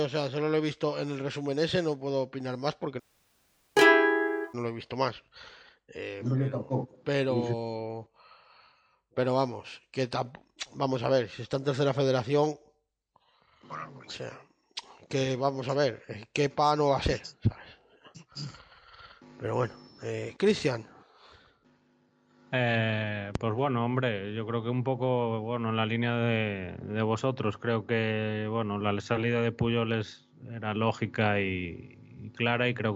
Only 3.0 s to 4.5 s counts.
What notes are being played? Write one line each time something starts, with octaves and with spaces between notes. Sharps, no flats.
E4 G4 G#4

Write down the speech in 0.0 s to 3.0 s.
o sea, solo lo he visto en el resumen ese, no puedo opinar más porque